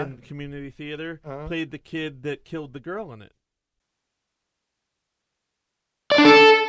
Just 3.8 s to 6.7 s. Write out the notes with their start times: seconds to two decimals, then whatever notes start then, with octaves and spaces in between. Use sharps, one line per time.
6.12 D5
6.18 D4
6.25 A4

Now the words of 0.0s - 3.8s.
in community theater, Uh-huh. played the kid that killed the girl in it.